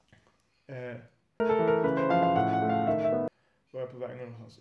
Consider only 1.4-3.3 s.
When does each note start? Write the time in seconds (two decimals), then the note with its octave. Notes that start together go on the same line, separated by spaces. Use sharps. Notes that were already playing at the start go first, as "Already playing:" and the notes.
Already playing: A3 A#4
1.49 A4
1.59 E3
1.67 A#4
1.84 C#3 B4
1.97 C5
2.09 F3 F5
2.23 F5
2.35 A2 F#5
2.53 F#5
2.62 A3
2.69 F5
2.87 D#3 E5
3.04 E5
3.12 B3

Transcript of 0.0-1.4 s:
Eh,